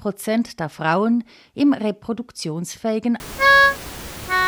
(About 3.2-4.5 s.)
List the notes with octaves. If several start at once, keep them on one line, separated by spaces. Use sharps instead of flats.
C#5
F#4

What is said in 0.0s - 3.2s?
Prozent der Frauen im reproduktionsfähigen